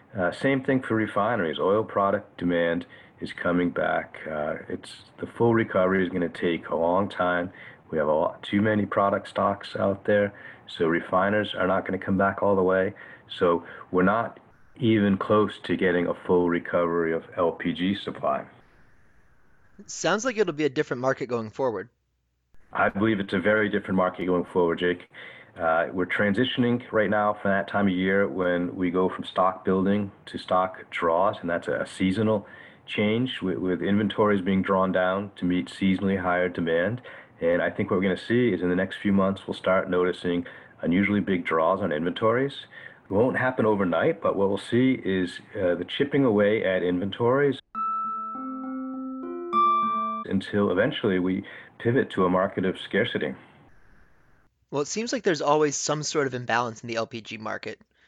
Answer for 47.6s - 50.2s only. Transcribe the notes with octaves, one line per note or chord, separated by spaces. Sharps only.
A3 E6
A3
C4
C4
C4
F4
A3 D6
A3